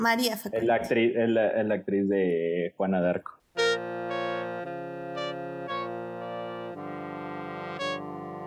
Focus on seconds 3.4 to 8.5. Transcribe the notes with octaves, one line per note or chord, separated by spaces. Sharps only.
A#2 F3 A#4
C#5
C#3 F3
D5
A#2 F3 C#5
D5
G2 D3 F3
G2 D3 F3 C#5